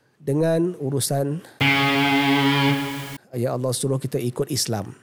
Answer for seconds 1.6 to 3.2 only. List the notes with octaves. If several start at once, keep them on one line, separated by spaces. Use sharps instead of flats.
C#3